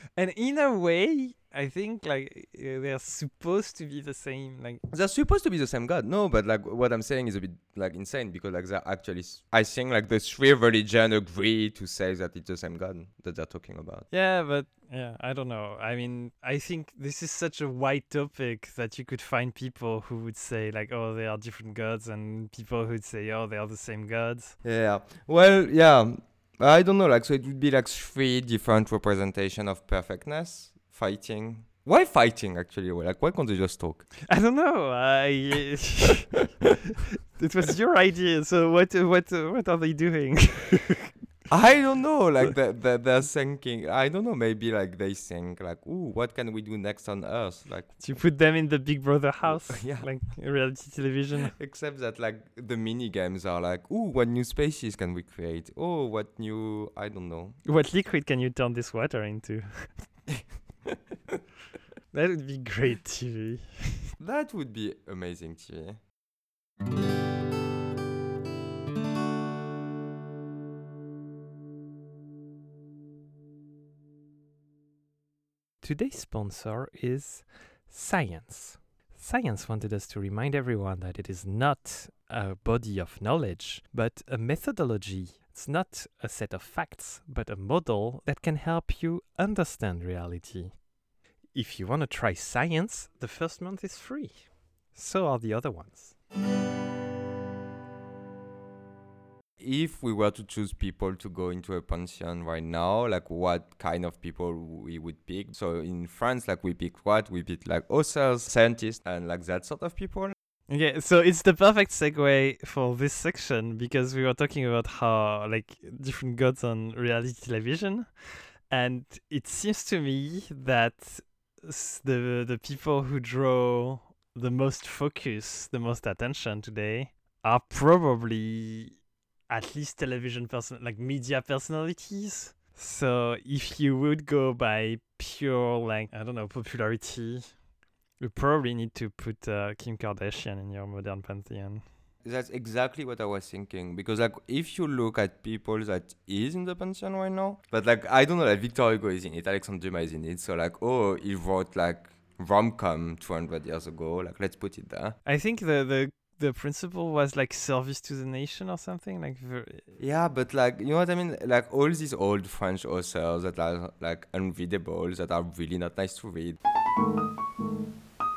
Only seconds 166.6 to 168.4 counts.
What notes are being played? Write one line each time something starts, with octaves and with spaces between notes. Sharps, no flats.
G#5
A5
B5
G#2 D#3 A3 C#6
D#6
C#6
G#2 D#3 A3
D#6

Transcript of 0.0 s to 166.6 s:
And in a way, I think like uh, they're supposed to be the same. Like They're supposed to be the same God, no, but like what I'm saying is a bit like insane because like they're actually. I think like the three religions agree to say that it's the same God that they're talking about. yeah, but yeah, I don't know. I mean, I think this is such a wide topic that you could find people who would say like, oh, they are different gods, and people who'd say, oh, they are the same gods. Yeah. Well, yeah. I don't know. Like, so it would be like three different representation of perfectness fighting. Why fighting actually? Like, why can't they just talk? I don't know. I it was your idea. So what what what are they doing? I don't know. Like, the, the, they're thinking. I don't know. Maybe like they think like, ooh, what can we do next on Earth? Like, you put them in the Big Brother house, Yeah. like reality television. except that like the mini games are like, ooh, what new species can we create? Oh, what new? I don't know. What liquid can you turn this water into? that would be great TV. That would be amazing TV. Today's sponsor is Science. Science wanted us to remind everyone that it is not a body of knowledge, but a methodology. It's not a set of facts, but a model that can help you understand reality. If you want to try science, the first month is free. So are the other ones. If we were to choose people to go into a pantheon right now, like what kind of people we would pick? So in France, like we pick what? We pick like authors, scientists, and like that sort of people. Okay, so it's the perfect segue for this section because we were talking about how like different gods on reality television, and it seems to me that the the people who draw the most focus, the most attention today are probably at least television person like media personalities. So if you would go by pure like I don't know popularity, you probably need to put uh, Kim Kardashian in your modern pantheon. That's exactly what I was thinking because like if you look at people that is in the pantheon right now, but like I don't know, like Victor Hugo is in it, Alexandre Dumas is in it, so like oh he wrote like rom-com 200 years ago, like let's put it there. I think the the the principle was like service to the nation or something like ver- Yeah, but like you know what I mean? Like all these old French authors that are like unreadable, that are really not nice to read.